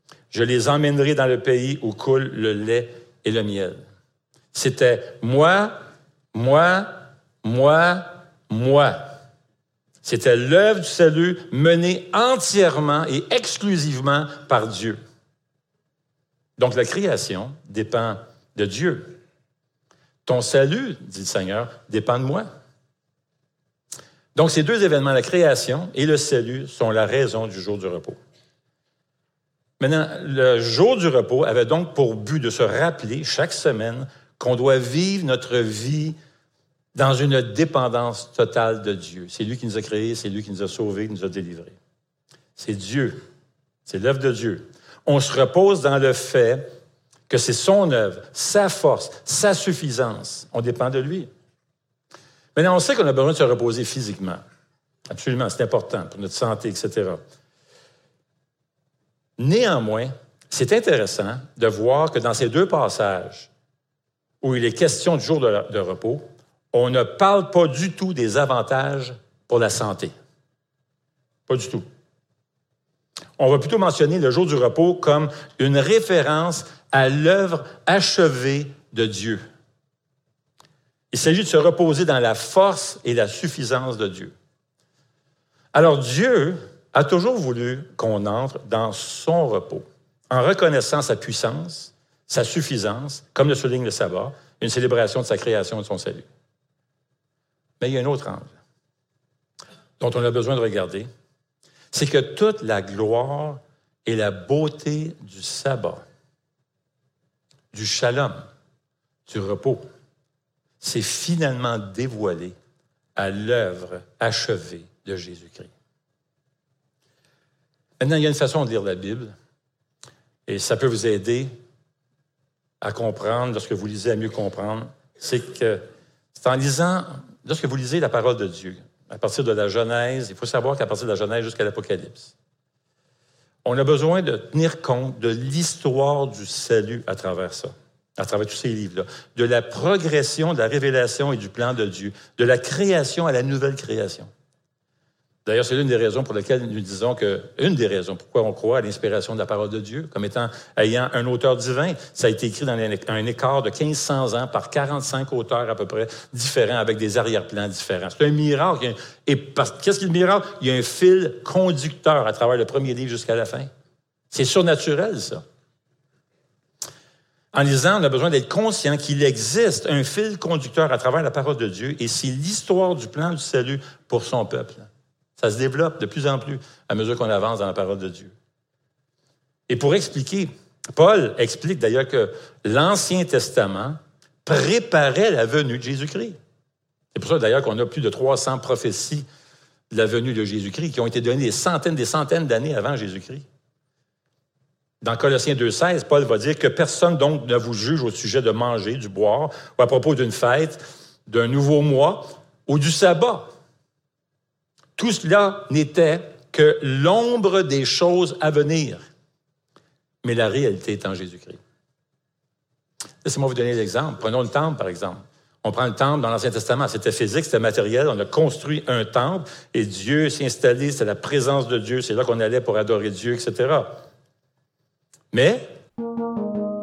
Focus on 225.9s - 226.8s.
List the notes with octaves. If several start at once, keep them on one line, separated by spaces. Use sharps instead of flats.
A#3
A#3
G#3
G#3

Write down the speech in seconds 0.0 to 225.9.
Je les emmènerai dans le pays où coule le lait et le miel. C'était moi, moi, moi, moi. C'était l'œuvre du salut menée entièrement et exclusivement par Dieu. Donc la création dépend de Dieu. Ton salut, dit le Seigneur, dépend de moi. Donc, ces deux événements, la création et le salut, sont la raison du jour du repos. Maintenant, le jour du repos avait donc pour but de se rappeler chaque semaine qu'on doit vivre notre vie dans une dépendance totale de Dieu. C'est lui qui nous a créés, c'est lui qui nous a sauvés, qui nous a délivrés. C'est Dieu. C'est l'œuvre de Dieu. On se repose dans le fait que c'est son œuvre, sa force, sa suffisance. On dépend de lui. Maintenant, on sait qu'on a besoin de se reposer physiquement. Absolument, c'est important pour notre santé, etc. Néanmoins, c'est intéressant de voir que dans ces deux passages où il est question du jour de, repos, on ne parle pas du tout des avantages pour la santé. Pas du tout. On va plutôt mentionner le jour du repos comme une référence à l'œuvre achevée de Dieu. Il s'agit de se reposer dans la force et la suffisance de Dieu. Alors Dieu a toujours voulu qu'on entre dans son repos, en reconnaissant sa puissance, sa suffisance, comme le souligne le sabbat, une célébration de sa création et de son salut. Mais il y a un autre angle dont on a besoin de regarder. C'est que toute la gloire et la beauté du sabbat, du shalom, du repos, s'est finalement dévoilé à l'œuvre achevée de Jésus-Christ. Maintenant, il y a une façon de lire la Bible, et ça peut vous aider à comprendre, lorsque vous lisez, à mieux comprendre. C'est que c'est en lisant, lorsque vous lisez la parole de Dieu, à partir de la Genèse, il faut savoir qu'à partir de la Genèse jusqu'à l'Apocalypse, on a besoin de tenir compte de l'histoire du salut à travers ça, à travers tous ces livres-là, de la progression de la révélation et du plan de Dieu, de la création à la nouvelle création. D'ailleurs, c'est l'une des raisons pour lesquelles nous disons que, une des raisons pourquoi on croit à l'inspiration de la parole de Dieu, comme étant, ayant un auteur divin. Ça a été écrit dans un écart de 1500 ans par 45 auteurs à peu près différents avec des arrière-plans différents. C'est un miracle. Et qu'est-ce qu'il le miracle? Il y a un fil conducteur à travers le premier livre jusqu'à la fin. C'est surnaturel, ça. En lisant, on a besoin d'être conscient qu'il existe un fil conducteur à travers la parole de Dieu et c'est l'histoire du plan du salut pour son peuple. Ça se développe de plus en plus à mesure qu'on avance dans la parole de Dieu. Et pour expliquer, Paul explique d'ailleurs que l'Ancien Testament préparait la venue de Jésus-Christ. C'est pour ça d'ailleurs qu'on a plus de 300 prophéties de la venue de Jésus-Christ qui ont été données des centaines, des centaines d'années avant Jésus-Christ. Dans Colossiens 2,16, Paul va dire que personne donc ne vous juge au sujet de manger, du boire, ou à propos d'une fête, d'un nouveau mois ou du sabbat. Tout cela n'était que l'ombre des choses à venir. Mais la réalité est en Jésus-Christ. Laissez-moi vous donner l'exemple. Prenons le temple, par exemple. On prend le temple dans l'Ancien Testament. C'était physique, c'était matériel. On a construit un temple et Dieu s'est installé. C'était la présence de Dieu. C'est là qu'on allait pour adorer Dieu, etc. Mais